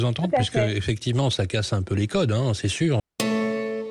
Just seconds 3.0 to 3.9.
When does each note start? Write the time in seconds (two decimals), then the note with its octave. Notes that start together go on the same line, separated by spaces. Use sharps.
3.20 A3 C#5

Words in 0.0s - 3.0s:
entendre, puisque effectivement, ça casse un peu les codes, hein, c'est sûr,